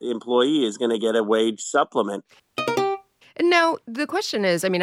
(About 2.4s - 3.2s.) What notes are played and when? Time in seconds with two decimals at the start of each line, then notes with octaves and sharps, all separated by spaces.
2.58 D#5
2.68 A#4
2.77 G4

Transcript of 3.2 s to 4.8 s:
And now the question is, I mean,